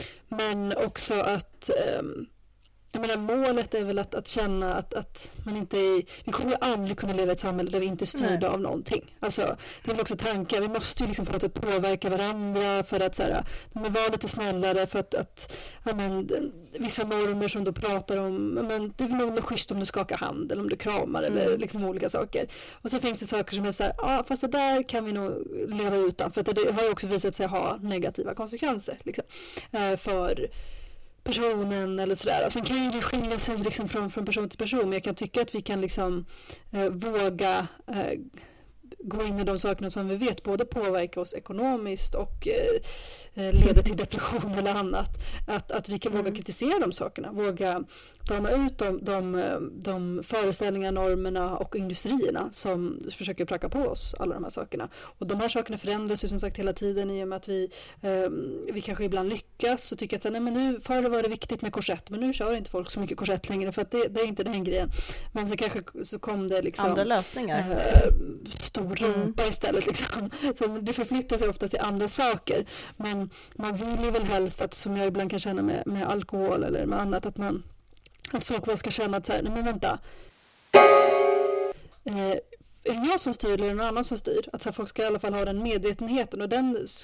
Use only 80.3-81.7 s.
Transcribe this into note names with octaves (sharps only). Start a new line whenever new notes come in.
G4 G#4 C#5 D#5 F5 F#5